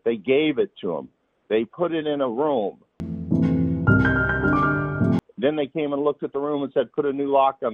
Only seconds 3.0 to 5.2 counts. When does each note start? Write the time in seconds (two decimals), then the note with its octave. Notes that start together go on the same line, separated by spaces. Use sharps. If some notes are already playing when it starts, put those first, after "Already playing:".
Already playing: F2 E3 A3
3.31 F2 C3 E3 A3
3.87 C2 C3 G3 F6
4.05 G6
4.16 F6
4.29 G6
4.43 G2 D3 G3 F6
4.53 D6
4.63 F6
5.00 C3 F3 A3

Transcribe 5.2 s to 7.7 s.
Then they came and looked at the room and said, "Put a new lock on